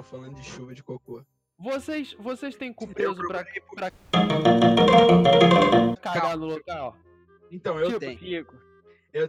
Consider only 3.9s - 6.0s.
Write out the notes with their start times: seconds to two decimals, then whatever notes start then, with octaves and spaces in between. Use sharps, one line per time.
4.14 G#2 G#4
4.30 D#3
4.45 A#2
4.62 A#2
4.77 G#2 A#4
4.88 C5
4.93 A#3
4.98 A#4
5.09 F2
5.25 C#3
5.33 A#4
5.41 F3 G#4
5.51 C5
5.56 G2
5.62 C5
5.73 A#2